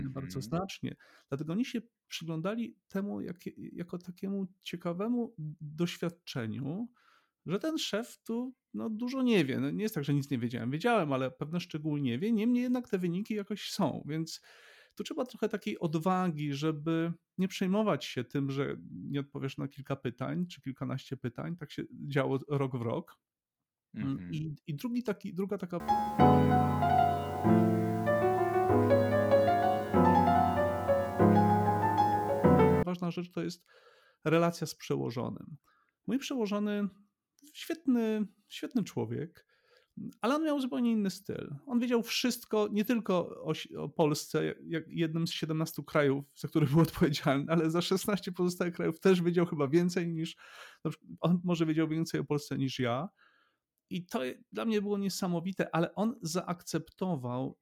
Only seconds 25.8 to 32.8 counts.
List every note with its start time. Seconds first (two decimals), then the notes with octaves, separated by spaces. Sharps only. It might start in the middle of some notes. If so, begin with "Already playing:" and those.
Already playing: D2
25.88 G#5
26.19 F#2 D3 G#3 B3 F#5
26.51 F#5
26.82 F5
26.89 F#5
26.98 F5
27.44 A2 F3 A3
28.06 D5
28.22 F#4
28.38 F4
28.53 F#4
28.69 G#2 G#3 B3 F4
28.90 C#5
29.11 D5
29.31 C#5
29.47 F5
29.62 F#5
29.93 F#2 F3 B3
30.05 A5
30.15 G#5
30.27 F5
30.35 F#5
30.57 D5
30.88 C#5
31.19 G#2 F3 G#3 B4
31.35 G#5
31.50 G#5
31.66 G#5
31.82 A5
31.98 G#5
32.12 G#5
32.29 C#5
32.44 F2 D3 F#3 B3 B4
32.59 A4